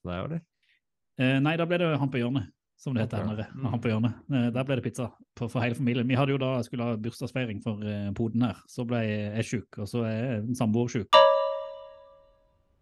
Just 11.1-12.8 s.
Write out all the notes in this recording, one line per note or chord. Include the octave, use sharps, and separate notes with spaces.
C#5 D#5 A#5 B5 D6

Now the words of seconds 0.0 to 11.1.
på deg, eller? Eh, nei, da ble det Han på hjørnet, som det heter. okay. Nærmere. Mm. Han på hjørnet. Eh, der ble det pizza på, for hele familien. Vi hadde jo da skulle ha bursdagsfeiring for eh, poden her. Så ble jeg sjuk, og så er samboer sjuk,